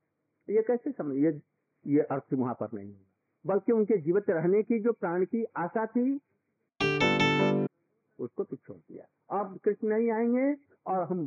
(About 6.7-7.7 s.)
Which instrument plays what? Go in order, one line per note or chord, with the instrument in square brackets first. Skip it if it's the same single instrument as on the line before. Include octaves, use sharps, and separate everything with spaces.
[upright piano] D3 [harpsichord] G4
[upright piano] G3 B3 F4 [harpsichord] A4
[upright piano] D3 [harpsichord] A4
[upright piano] G3 B3 F4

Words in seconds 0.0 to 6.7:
ये कैसे समझ ये ये अर्थ वहाँ पर नहीं बल्कि उनके जीवित रहने की जो प्राण की आशा थी,